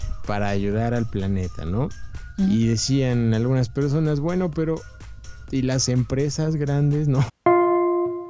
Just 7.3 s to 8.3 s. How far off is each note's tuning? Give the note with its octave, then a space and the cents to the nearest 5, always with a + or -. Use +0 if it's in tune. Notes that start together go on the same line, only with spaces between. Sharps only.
F4 +0 D#5 +45 C6 +0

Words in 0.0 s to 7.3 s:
para ayudar al planeta, ¿no? Y decían algunas personas, bueno, pero y las empresas grandes, ¿no?